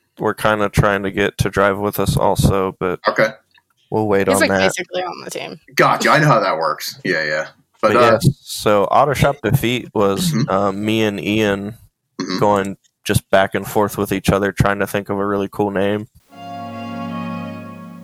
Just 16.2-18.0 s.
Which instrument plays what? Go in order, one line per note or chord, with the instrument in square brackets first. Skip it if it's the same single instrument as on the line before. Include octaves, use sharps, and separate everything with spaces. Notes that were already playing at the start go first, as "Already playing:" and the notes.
[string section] G#2 F3 A#3 C#4 F5
F5
D#5